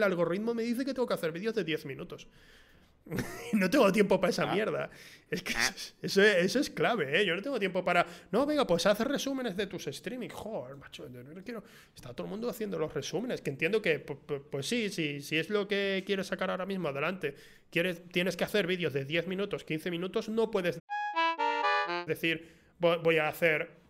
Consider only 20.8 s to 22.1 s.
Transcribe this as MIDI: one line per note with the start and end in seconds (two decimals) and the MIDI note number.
20.91 21.10 80
21.16 21.30 64
21.16 21.30 83
21.39 21.62 62
21.39 21.62 70
21.63 21.82 68
21.63 21.82 71
21.63 21.82 74
21.87 21.99 53